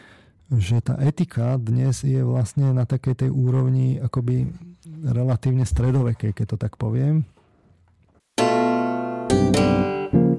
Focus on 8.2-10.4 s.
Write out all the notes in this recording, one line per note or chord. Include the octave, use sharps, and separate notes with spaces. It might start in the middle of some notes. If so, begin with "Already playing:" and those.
B2 A3 F4
B1 G2 C3 G4
D3 G3
C#3 F3 A#3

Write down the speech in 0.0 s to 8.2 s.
že tá etika dnes je vlastne na takej tej úrovni akoby relatívne stredovekej, keď to tak poviem,